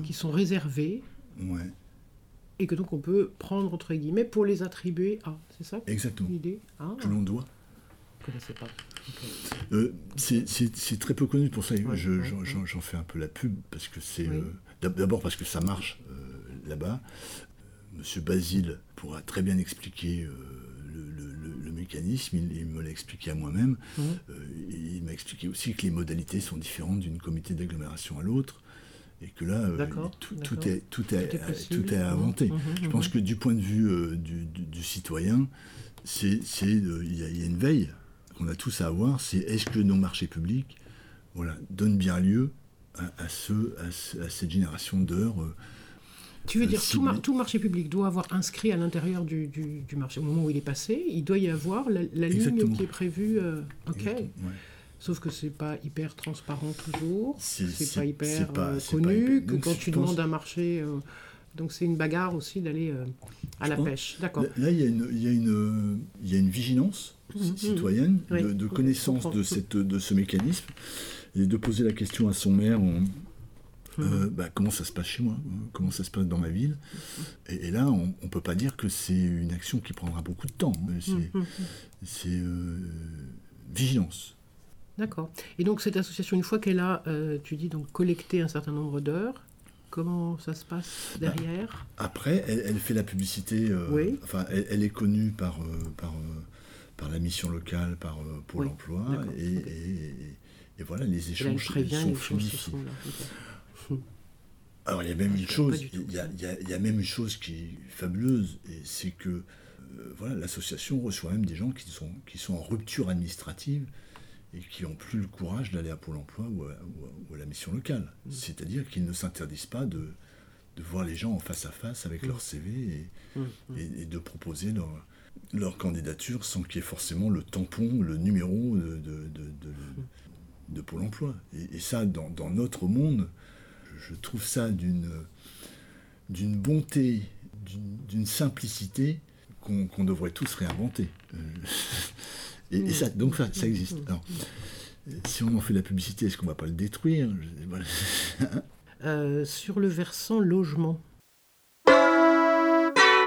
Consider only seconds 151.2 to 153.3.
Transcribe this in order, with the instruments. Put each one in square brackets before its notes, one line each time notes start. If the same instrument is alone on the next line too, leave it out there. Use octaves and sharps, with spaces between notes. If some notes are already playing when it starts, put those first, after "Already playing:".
[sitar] C#4 [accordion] E4 [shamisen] C5
[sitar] F#4 A4 B4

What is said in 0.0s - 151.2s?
Qui sont réservées. Ouais. Et que donc on peut prendre entre guillemets pour les attribuer à. C'est ça Exactement. L'idée ah. Que l'on doit. Je ne connaissais pas. Euh, c'est très peu connu pour ça. J'en fais un peu la pub parce que c'est. Euh, d'abord parce que ça marche euh, là-bas. Monsieur Basile pourra très bien expliquer le, mécanisme, il, me l'a expliqué à moi-même. il m'a expliqué aussi que les modalités sont différentes d'une comité d'agglomération à l'autre et que là, tout, est, tout, est, tout, est, inventé. Mmh, mmh, Je pense mmh. que du point de vue du, citoyen, c'est il y, a une veille qu'on a tous à avoir, c'est est-ce que nos marchés publics voilà, donnent bien lieu à, ce, à, cette génération d'heures euh, tu veux dire tout, tout, marché public doit avoir inscrit à l'intérieur du, du, marché, au moment où il est passé, il doit y avoir la, ligne qui est prévue. Euh, ok. Sauf que c'est pas hyper transparent toujours, c'est pas hyper euh, connu, que quand tu demandes un marché. donc c'est une bagarre aussi d'aller à la pêche. D'accord. Là, il y, a une, il, y a une, il y a une vigilance Mhm. citoyenne, de, connaissance de, cette, de ce mécanisme, et de poser la question à son maire euh, mhm. bah, comment ça se passe chez moi, comment ça se passe dans ma ville? Et, là, on ne peut pas dire que c'est une action qui prendra beaucoup de temps. C'est euh, vigilance. D'accord. Et donc cette association, une fois qu'elle a, euh, tu dis donc collecté un certain nombre d'heures, comment ça se passe bah, derrière Après, elle, fait la publicité. oui. Enfin, elle, est connue par par par la mission locale, par euh, Pôle emploi, et, voilà, les échanges sont fluidifiés. Alors il y a même une chose, il y a, même une chose qui est fabuleuse, et c'est que euh, voilà, l'association reçoit même des gens qui sont, qui sont en rupture administrative et qui n'ont plus le courage d'aller à Pôle emploi ou à, la mission locale. Mm. C'est-à-dire qu'ils ne s'interdisent pas de, de, voir les gens en face à face avec mm. leur CV mm. et, et de proposer leur, leur candidature sans qu'il y ait forcément le tampon, le numéro de, de, Pôle emploi. Et, ça, dans, notre monde, je trouve ça d'une bonté, d'une simplicité qu'on devrait tous réinventer. Euh, et, ça, donc ça, existe. si on en fait la publicité, est-ce qu'on ne va pas le détruire euh, Sur le versant logement,